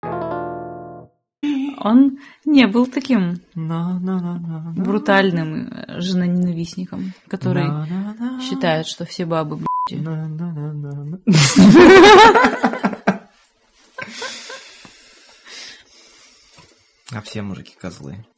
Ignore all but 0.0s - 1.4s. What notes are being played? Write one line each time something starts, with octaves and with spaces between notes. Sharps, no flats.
E2 B2 A3 G#4
F4
E4
D4 F4